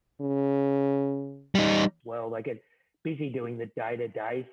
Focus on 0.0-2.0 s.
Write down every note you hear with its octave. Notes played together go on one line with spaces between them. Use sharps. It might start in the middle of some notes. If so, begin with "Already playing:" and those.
C#3
G3 D#4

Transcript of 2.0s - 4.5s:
well. They get busy doing the day to day